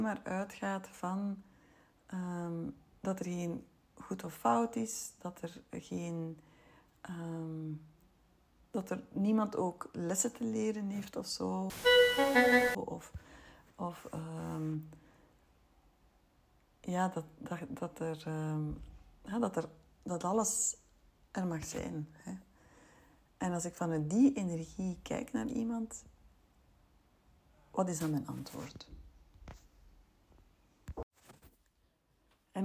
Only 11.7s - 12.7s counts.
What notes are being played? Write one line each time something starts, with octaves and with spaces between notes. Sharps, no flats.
B4
C#4
B3
B3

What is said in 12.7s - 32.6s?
Of, of um, ja, dat, dat, dat, er, dat, er, dat alles er mag zijn. Hè. En als ik vanuit die energie kijk naar iemand, wat is dan mijn antwoord? En